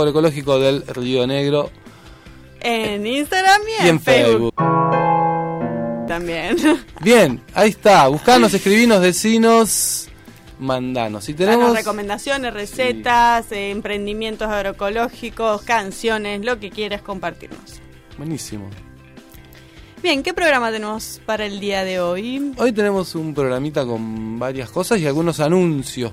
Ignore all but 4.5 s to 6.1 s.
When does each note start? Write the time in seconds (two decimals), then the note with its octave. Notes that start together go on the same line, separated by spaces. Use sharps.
4.57 C#3 E3 C#6
4.92 C5 G#5 A5
5.61 A#2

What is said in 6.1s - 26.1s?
también. Bien, ahí está. Buscanos, escribinos, decinos, mandanos. Si tenemos recomendaciones, recetas, eh, emprendimientos agroecológicos, canciones, lo que quieras compartirnos. Buenísimo. Bien, ¿qué programa tenemos para el día de hoy? Hoy tenemos un programita con varias cosas y algunos anuncios.